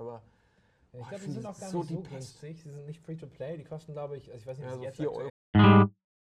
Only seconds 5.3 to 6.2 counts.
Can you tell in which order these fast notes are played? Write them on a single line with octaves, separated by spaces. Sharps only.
G#2 G#3 G3